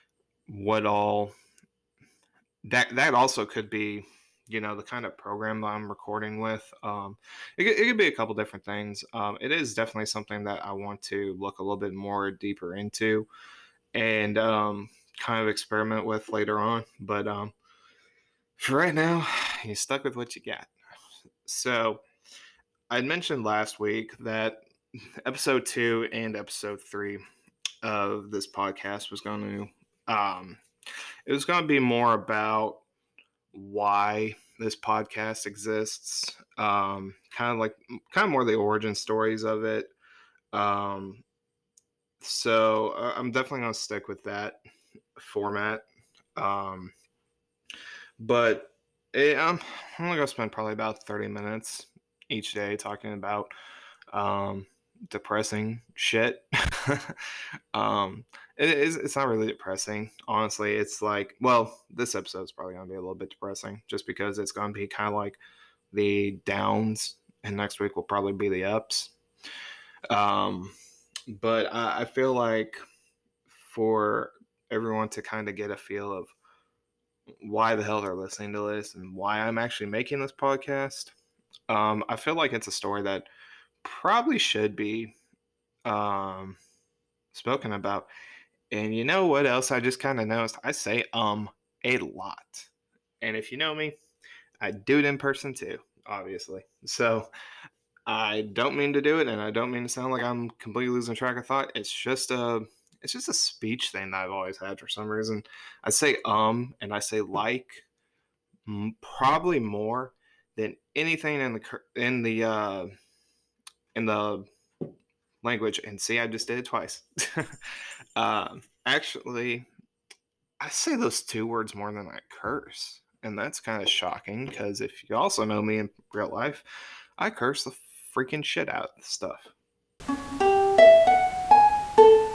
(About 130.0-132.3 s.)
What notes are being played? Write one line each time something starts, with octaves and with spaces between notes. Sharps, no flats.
C#4
G4
E5
F#5
G#5
A4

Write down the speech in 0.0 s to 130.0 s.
what all that that also could be you know the kind of program that i'm recording with um, it, it could be a couple different things um, it is definitely something that i want to look a little bit more deeper into and um, kind of experiment with later on but um, for right now you stuck with what you got. So i mentioned last week that episode two and episode three of this podcast was going to um, it was going to be more about why this podcast exists um, kind of like kind of more the origin stories of it um, so uh, i'm definitely to stick with that format um, but it, um, i'm only going to spend probably about 30 minutes each day talking about um, depressing shit. um, it is. It's not really depressing, honestly. It's like, well, this episode is probably gonna be a little bit depressing, just because it's gonna be kind of like the downs, and next week will probably be the ups. Um, but I, I feel like for everyone to kind of get a feel of why the hell they're listening to this and why I'm actually making this podcast. Um, I feel like it's a story that probably should be um, spoken about. And you know what else I just kind of noticed? I say um a lot. And if you know me, I do it in person too, obviously. So I don't mean to do it and I don't mean to sound like I'm completely losing track of thought. It's just a it's just a speech thing that I've always had for some reason. I say um and I say like probably more than anything in the in the uh in the language. And see, I just did it twice. um, actually, I say those two words more than I curse. And that's kind of shocking because if you also know me in real life, I curse the freaking shit out of stuff.